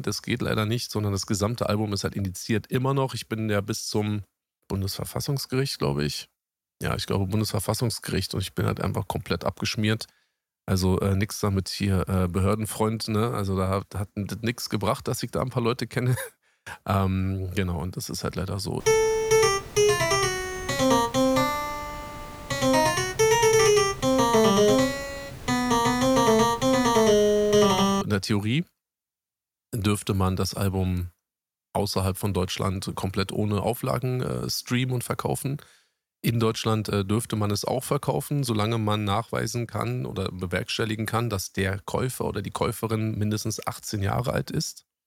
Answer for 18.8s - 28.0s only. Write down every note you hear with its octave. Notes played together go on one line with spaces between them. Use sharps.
A4
A4
G4
G#4
F4
E4
G4
F#4
C#4
C4
A#3
C4
D4
C#4
C4
D#4
F4
F#4
A4
A#4
A4
A4
G4
G#4
G4
C4
A#3
A3
G3
G#3
C4
C#4
B3
A#3
B3
C4
A#3
A3
A#3
C4
B3
A#3
A3
G#3
G#3
G3
F#3
G3